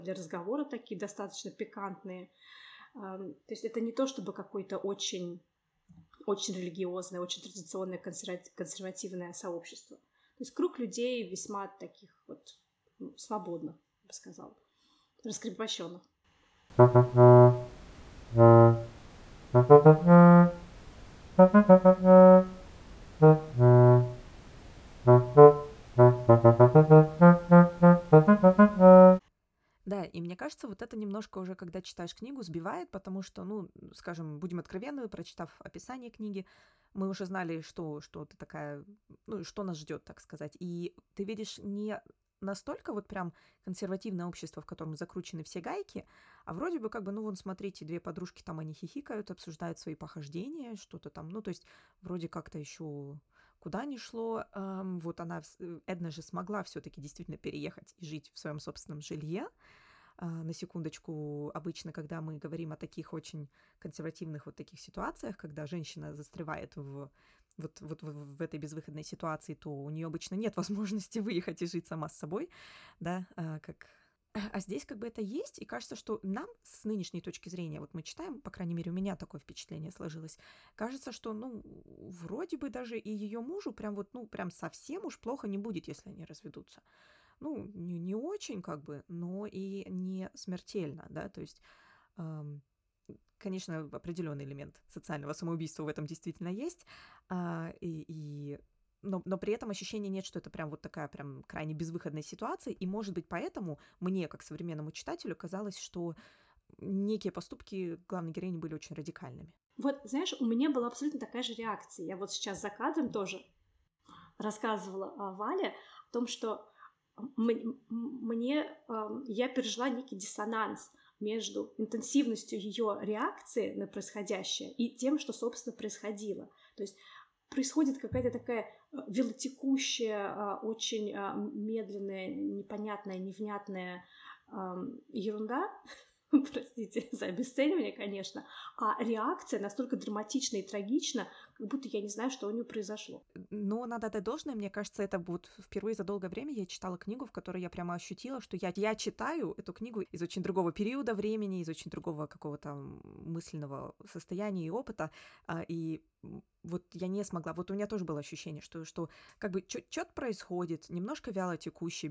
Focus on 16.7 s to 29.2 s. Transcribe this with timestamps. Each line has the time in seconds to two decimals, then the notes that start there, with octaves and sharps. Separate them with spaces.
16.79 B2
16.94 B2
17.09 B2
18.32 A#2
19.54 B2
19.70 D3
19.85 D#3
20.01 F3
21.39 F#3
21.54 G#3
21.69 F#3
21.85 F#3
22.00 F#3
23.22 D#3
23.53 B2
25.07 B2
25.37 D3
25.98 B2
26.29 A#2
26.44 A#2
26.59 B2
26.75 D#3
26.90 D#3
27.21 F3
27.51 F3
27.82 F3
28.12 D#3
28.28 G#3
28.43 F#3
28.58 G#3
28.74 F#3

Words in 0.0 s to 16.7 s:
для разговора такие достаточно пикантные. То есть это не то, чтобы какое-то очень, очень религиозное, очень традиционное консервативное сообщество. То есть круг людей весьма таких вот ну, свободных, я бы сказала, раскрепощенных.